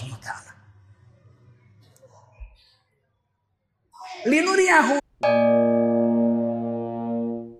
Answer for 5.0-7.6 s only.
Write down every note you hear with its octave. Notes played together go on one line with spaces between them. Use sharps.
A#2 D5 D#5 G#5